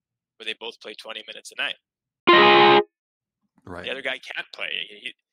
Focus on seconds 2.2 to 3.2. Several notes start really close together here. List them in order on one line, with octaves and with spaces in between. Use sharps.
F4 D#5 G#4 G#5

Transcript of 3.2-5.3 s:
Right. The other guy can't play, he,